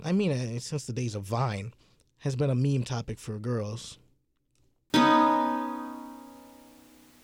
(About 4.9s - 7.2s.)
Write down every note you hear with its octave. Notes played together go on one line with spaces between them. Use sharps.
B3 C#4 D#4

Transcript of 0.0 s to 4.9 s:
I mean, uh, since the days of Vine, has been a meme topic for girls.